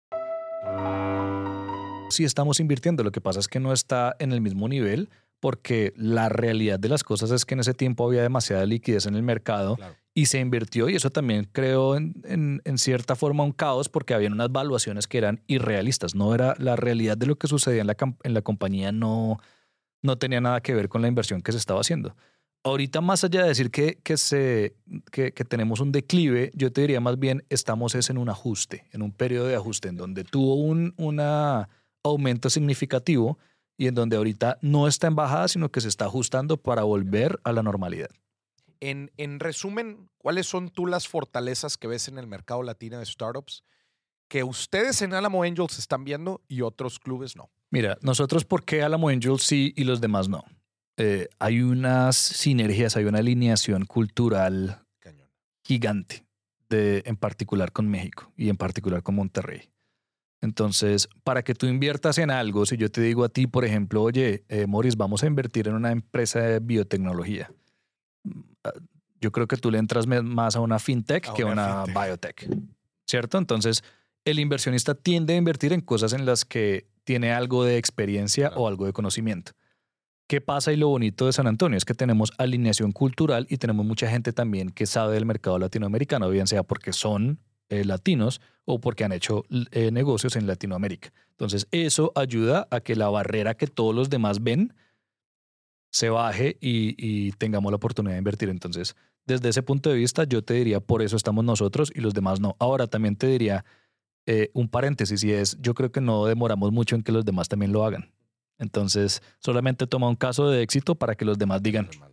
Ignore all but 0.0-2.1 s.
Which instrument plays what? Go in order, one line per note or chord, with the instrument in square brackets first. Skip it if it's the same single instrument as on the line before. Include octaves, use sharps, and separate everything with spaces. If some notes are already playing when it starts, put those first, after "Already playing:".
[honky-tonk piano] E5
[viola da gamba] G2 [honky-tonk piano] E5
[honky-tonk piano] A#5
G#5
G5
B5
A#5
A#5
B5